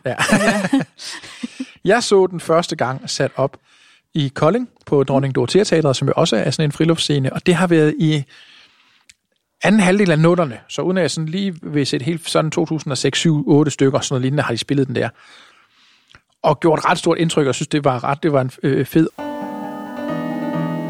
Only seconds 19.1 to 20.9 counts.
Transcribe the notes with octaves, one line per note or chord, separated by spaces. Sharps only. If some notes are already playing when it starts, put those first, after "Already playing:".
B3 D4
G#3
G#3
B3
D4
E3 D#4
G#3
D4
E3 D#4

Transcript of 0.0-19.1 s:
Ja. jeg så den første gang sat op i Kolding på Dronning Dorothea Teatret, som jo også er sådan en friluftsscene, og det har været i anden halvdel af nutterne, så uden at jeg sådan lige vil sætte helt sådan 2006, 7, 8 stykker, sådan noget lignende, har de spillet den der. Og gjort ret stort indtryk, og synes, det var ret, det var en øh, fed